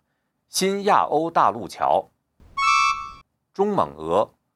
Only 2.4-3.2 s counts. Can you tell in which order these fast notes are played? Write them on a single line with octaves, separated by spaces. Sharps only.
C#6 E6 D6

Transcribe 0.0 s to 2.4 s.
新亚欧大陆桥、